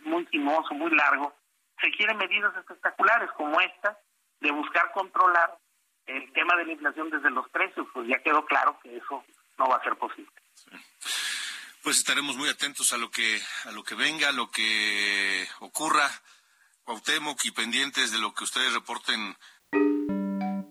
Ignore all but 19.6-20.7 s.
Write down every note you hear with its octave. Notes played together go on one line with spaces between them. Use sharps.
D4 G4 G#4
G3
F#5